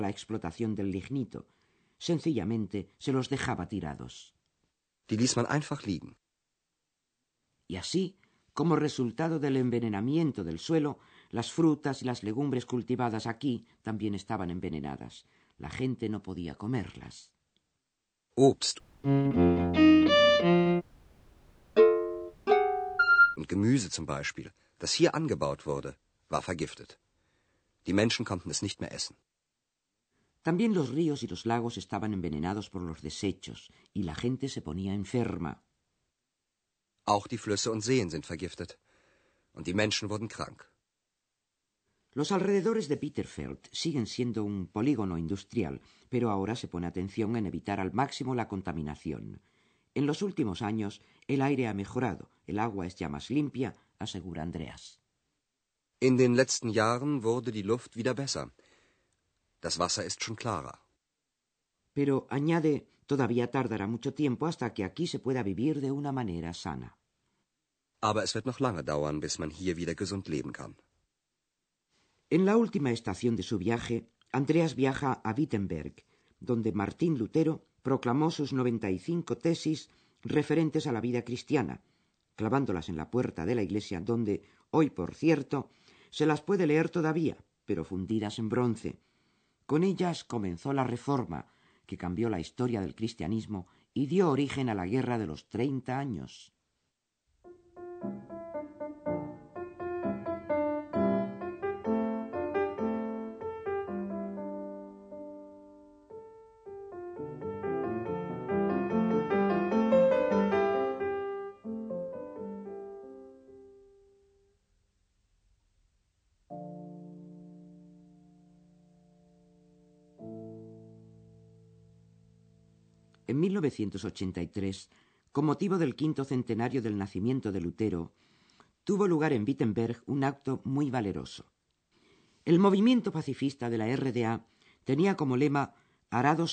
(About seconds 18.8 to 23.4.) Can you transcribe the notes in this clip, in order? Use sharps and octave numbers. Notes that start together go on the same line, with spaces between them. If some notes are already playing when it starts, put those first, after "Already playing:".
C#3
F2
D#4
D5
F3
F4 A4 D#5
G4 G#4 F#5
F6